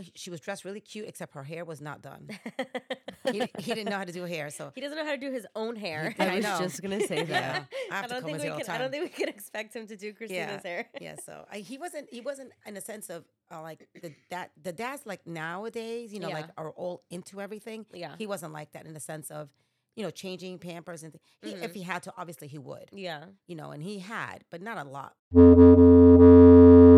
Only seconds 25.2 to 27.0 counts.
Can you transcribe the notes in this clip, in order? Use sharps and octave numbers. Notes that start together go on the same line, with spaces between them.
F2
F2
F2
F2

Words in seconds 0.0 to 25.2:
He- She was dressed really cute, except her hair was not done. he, he didn't know how to do hair, so He doesn't know how to do his own hair. I I was know. just gonna say that I have I don't comb think we hair all the can. I don't think we can expect him to do Christina's hair. yeah. So I, he wasn't. He wasn't in a sense of uh, like the that the dads like nowadays. You know, Yeah. like are all into everything. Yeah. He wasn't like that in the sense of, you know, changing Pampers and th- he, Mm-hmm. if he had to, obviously he would. Yeah. You know, and he had, but not a lot.